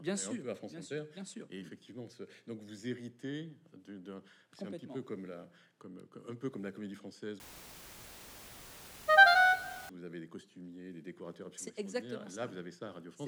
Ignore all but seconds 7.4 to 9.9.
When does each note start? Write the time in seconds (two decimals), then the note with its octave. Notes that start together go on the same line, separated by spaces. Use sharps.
9.08 D#5
9.17 G5
9.26 F5
9.35 F#5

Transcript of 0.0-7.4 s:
Bien sûr. Un peu à France bien Inter. Sûr, bien sûr. Et effectivement, donc vous héritez d'un. C'est un petit peu comme la, comme, un peu comme la comédie française.